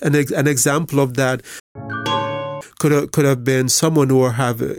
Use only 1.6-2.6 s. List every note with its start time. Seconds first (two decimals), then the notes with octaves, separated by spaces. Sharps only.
1.75 A2 C#3
1.90 D6 F#6 G6
2.06 C#5 A5 C6
2.24 D3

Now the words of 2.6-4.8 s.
could, could have been someone who have